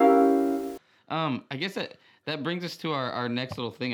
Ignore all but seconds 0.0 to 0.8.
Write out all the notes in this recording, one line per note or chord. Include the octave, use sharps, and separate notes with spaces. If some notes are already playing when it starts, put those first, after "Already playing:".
Already playing: C#4 E4 G4 A#4 F5